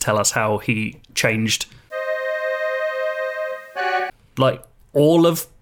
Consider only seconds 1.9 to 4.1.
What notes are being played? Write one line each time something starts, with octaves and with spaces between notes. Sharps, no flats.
C5 D#5
F#4 G4 C#5 D5 G#5 F#6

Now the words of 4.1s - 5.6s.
like all of